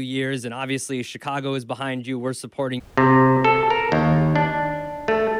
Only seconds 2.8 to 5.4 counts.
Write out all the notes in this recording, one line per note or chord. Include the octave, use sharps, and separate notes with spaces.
C3
A4
A#4
D#2
D4
A3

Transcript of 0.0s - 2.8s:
years, and obviously, Chicago is behind you. We're supporting